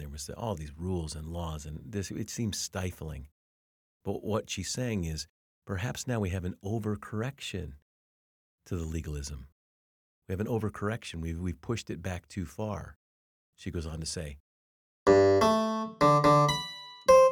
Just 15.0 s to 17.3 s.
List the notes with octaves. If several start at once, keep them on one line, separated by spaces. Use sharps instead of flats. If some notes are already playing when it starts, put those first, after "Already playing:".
G2
A3
D3
D3
B5
C5